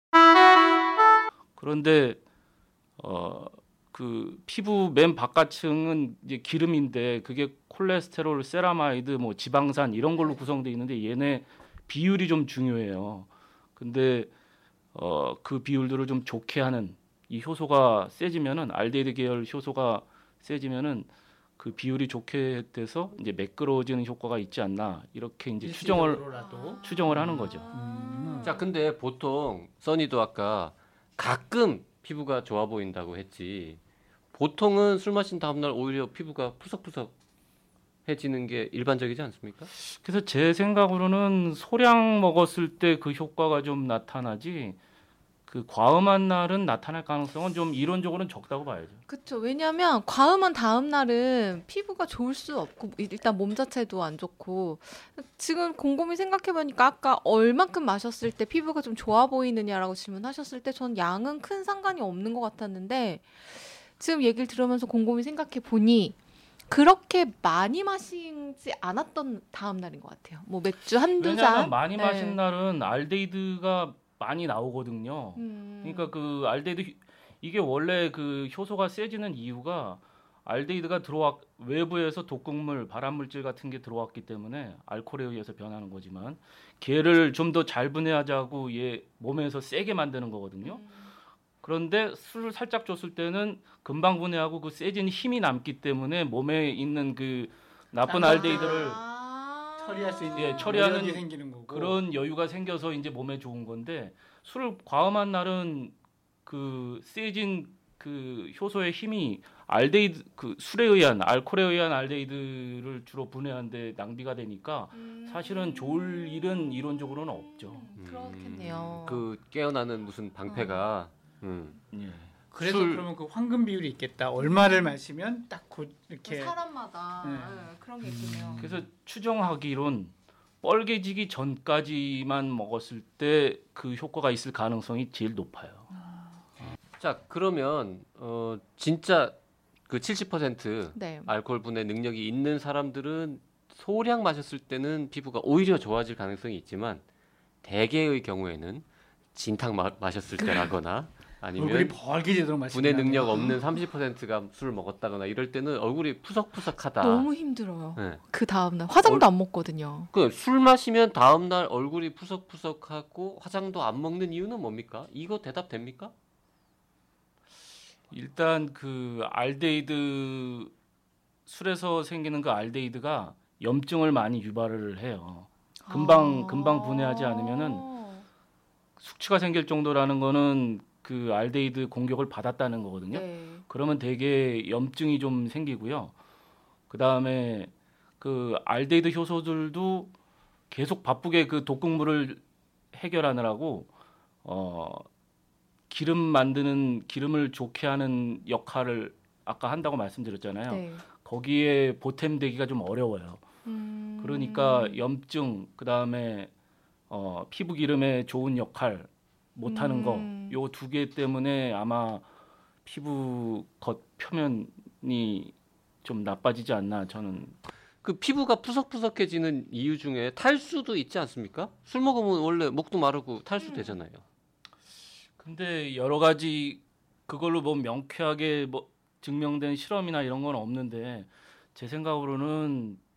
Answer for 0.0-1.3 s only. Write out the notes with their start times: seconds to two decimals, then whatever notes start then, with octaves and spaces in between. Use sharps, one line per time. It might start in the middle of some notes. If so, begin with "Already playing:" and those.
0.14 E4
0.35 F#4
0.56 E4
0.98 A4